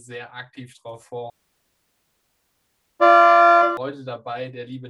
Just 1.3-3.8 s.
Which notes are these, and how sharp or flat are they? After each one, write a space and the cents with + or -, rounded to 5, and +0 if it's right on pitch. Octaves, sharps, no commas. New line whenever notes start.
F4 -30 D5 +0